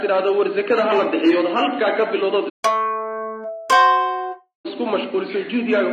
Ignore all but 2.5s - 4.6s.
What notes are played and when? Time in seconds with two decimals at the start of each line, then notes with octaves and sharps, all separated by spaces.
2.64 A3
3.70 F#4 C5